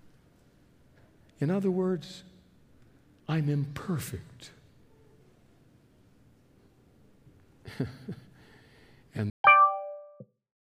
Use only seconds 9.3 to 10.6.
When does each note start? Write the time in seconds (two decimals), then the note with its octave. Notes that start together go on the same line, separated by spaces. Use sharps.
9.44 D5 G5